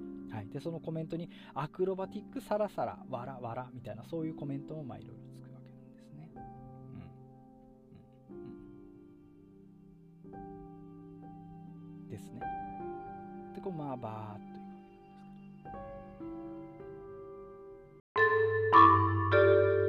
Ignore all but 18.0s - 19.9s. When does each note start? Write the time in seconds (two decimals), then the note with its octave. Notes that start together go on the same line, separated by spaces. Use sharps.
18.16 G#2 A4 A6
18.73 G2 E4 B5 C#6 D6 A6
19.32 F4 G4 A4 D5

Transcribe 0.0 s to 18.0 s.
はい、でそのコメントにアクロバティックサラサラわらわらみたいなそういうコメントもいろいろつく。ですね。でこうまあバーっといくわけなんです。